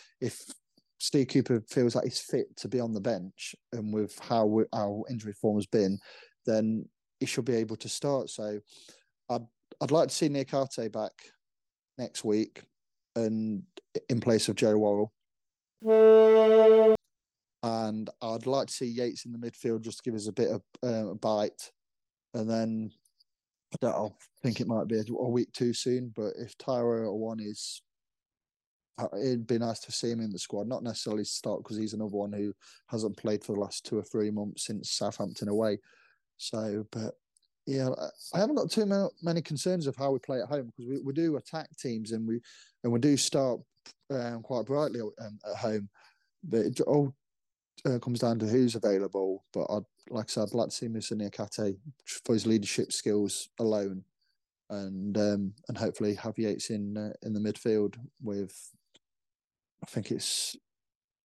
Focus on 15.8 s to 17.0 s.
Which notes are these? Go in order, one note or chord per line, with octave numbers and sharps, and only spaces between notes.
A3